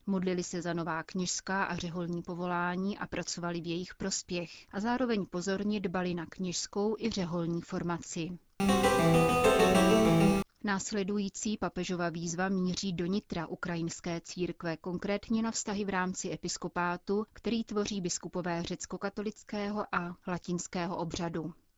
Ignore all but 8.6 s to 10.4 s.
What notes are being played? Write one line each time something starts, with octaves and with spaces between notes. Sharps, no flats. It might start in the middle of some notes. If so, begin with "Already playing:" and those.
Already playing: G3
C4 F#4
C4 G4 B4
E3
B3
B3
C3 A4 C5
F#3 F#4 A4
F#3 E4 G4
A3
E3
G3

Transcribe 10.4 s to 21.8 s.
Následující papežova výzva míří do nitra ukrajinské církve, konkrétně na vztahy v rámci episkopátu, který tvoří biskupové řecko-katolického a latinského obřadu.